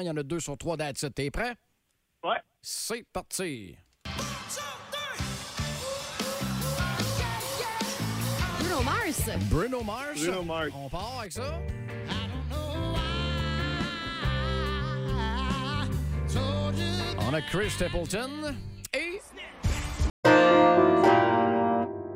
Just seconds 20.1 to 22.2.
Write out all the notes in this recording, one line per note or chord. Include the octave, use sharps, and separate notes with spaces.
F3 A#3 D4 D#4 F4
D#4 F4
E4 F#4
A#2 G3 A#3 F4 G4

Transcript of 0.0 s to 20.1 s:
Il y en a deux sur trois d'Atit. T'es prêt? Ouais. C'est parti. Mars. Bruno Mars. Bruno Mars. On part avec ça. On a Chris Stapleton et